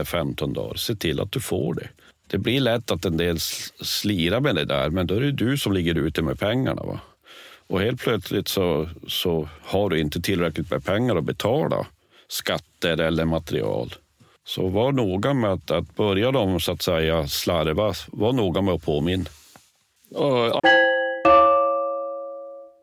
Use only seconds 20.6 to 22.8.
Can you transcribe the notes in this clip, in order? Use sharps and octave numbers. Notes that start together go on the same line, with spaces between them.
E4 C5 G5 G#6 B6 F#7
E4 C#5 F5 D6 E7